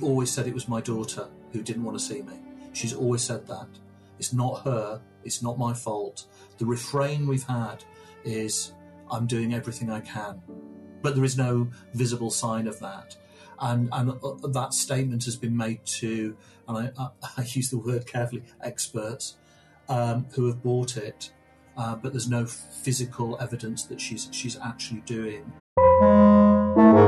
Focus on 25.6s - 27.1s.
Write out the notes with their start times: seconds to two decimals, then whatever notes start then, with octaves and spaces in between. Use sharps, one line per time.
25.77 F2 C5 B5
26.00 G#3
26.76 A3 E4 A#4 E5
26.93 G#2 G#4 A#4